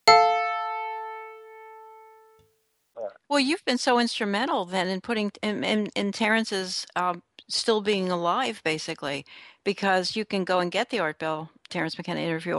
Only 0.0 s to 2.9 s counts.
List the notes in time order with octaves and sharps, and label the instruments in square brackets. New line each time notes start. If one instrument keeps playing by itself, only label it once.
[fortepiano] A4 [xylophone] F5